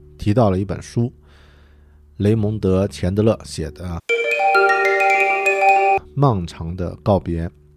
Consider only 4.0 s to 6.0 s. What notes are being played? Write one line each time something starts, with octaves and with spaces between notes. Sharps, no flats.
A#4 D7
D5
D#7
G5
G4 F6
G4 A#6
D5 C7
G5 D#7
G4 D7
D#7
G4
D5 D#7
G5
D#7
G4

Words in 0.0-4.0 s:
提到了一本书，雷蒙德·钱德勒写的